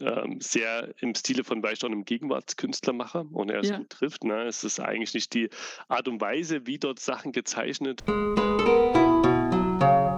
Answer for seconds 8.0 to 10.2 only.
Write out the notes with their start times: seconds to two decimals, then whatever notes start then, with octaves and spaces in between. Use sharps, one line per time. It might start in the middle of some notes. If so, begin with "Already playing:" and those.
8.08 G#3
8.37 G#3 B4
8.59 A4
8.66 B3 A#4
8.94 B2 E4
9.24 B2
9.52 F#3
9.81 C#3